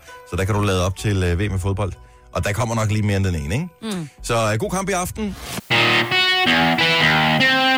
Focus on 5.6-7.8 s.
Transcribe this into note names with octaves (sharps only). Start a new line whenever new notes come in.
A#2 D#4
F#4
E2
E4 B4
D#2
C4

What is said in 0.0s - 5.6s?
så der kan du lade op til øh, VM i fodbold. Og der kommer nok lige mere end den ene, ikke? Mm. Så øh, god kamp i aften.